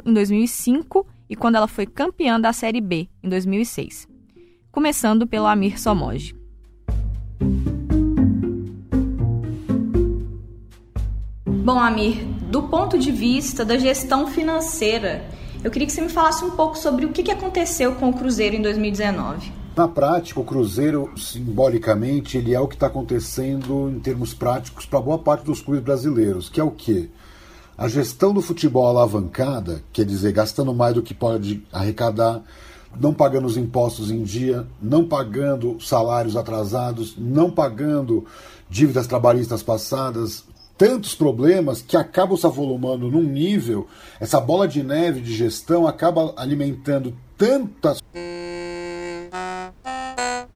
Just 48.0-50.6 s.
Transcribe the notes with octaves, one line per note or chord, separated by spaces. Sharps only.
F3
F#3
C4
B3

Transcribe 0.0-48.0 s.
em 2005 e quando ela foi campeã da Série B em 2006. Começando pelo Amir Somoji. Bom, Amir, do ponto de vista da gestão financeira, eu queria que você me falasse um pouco sobre o que aconteceu com o Cruzeiro em 2019. Na prática, o Cruzeiro, simbolicamente, ele é o que está acontecendo em termos práticos para boa parte dos clubes brasileiros, que é o quê? A gestão do futebol alavancada, quer dizer, gastando mais do que pode arrecadar, não pagando os impostos em dia, não pagando salários atrasados, não pagando dívidas trabalhistas passadas, tantos problemas que acabam se avolumando num nível, essa bola de neve de gestão acaba alimentando tantas